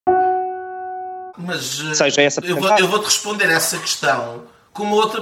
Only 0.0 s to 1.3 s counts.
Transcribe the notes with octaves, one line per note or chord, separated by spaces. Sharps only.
F#4